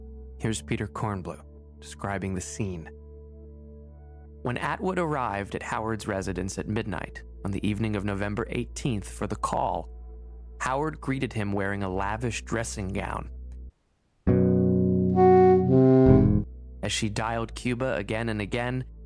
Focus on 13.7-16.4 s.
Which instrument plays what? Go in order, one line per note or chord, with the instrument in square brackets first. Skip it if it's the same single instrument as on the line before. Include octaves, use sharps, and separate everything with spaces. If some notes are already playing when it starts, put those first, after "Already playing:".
[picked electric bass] F#2 B2
[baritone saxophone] F#4
C3
[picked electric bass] E1 G#2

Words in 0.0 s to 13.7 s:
Here's Peter Kornbluh describing the scene. When Atwood arrived at Howard's residence at midnight on the evening of November 18th for the call, Howard greeted him wearing a lavish dressing gown.